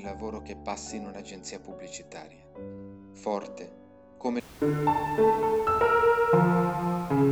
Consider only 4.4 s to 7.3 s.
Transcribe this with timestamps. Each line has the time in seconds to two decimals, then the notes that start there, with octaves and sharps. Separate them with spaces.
4.62 D3
4.87 A5
5.18 A3
5.43 A4
5.67 E6
5.81 A#4
6.33 F3
7.10 C#3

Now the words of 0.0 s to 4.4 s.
lavoro che passi in un'agenzia pubblicitaria. Forte, come